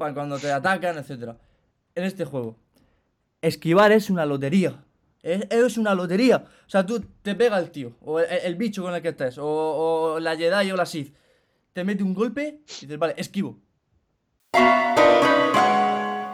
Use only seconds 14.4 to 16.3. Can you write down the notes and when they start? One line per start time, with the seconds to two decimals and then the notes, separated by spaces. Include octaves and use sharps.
14.54 B3 F#4 E5 F5 A#5
14.97 D4 D#4 F4 A#4 B4
15.22 C#4 D#4 B4
15.54 G#3 C#5 F5 F#5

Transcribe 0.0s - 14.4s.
Para cuando te atacan, etcétera. En este juego, esquivar es una lotería. Es, es una lotería. O sea, tú te pega el tío, o el, el bicho con el que estés, o, o la Jedi o la Sith. Te mete un golpe y dices, vale, esquivo.